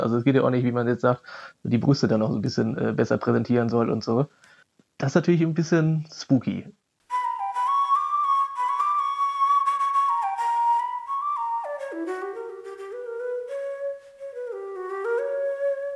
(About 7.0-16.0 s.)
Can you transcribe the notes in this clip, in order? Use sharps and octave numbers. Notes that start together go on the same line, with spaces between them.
B5
A#5
G5
B5
C#6
D6
C#6
B5
C#6
D6
D6
C#6
C#6
C#6
C#6
A#5
G5
A#5
B5
C#6
D6
A#5
D5
C#5
E4
F#4
G4
A#4
G4
G4
G4
B4
A#4
B4
C#5
C#5
B4
A#4
G4
F#4
G4
A#4
C#5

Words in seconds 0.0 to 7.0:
Also es geht ja auch nicht, wie man jetzt sagt, die Brüste dann noch ein bisschen äh, besser präsentieren soll und so. Das ist natürlich ein bisschen spooky.